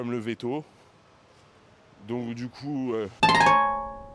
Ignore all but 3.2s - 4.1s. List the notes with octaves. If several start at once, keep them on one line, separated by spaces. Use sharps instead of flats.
A5
C6
A#5
G#5
C#5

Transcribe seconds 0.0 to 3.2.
à me lever tôt. Donc, du coup, euh,